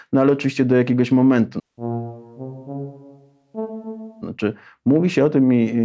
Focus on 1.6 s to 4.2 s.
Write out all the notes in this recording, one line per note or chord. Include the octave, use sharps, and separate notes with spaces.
A#2
C3
C#3
A3
A3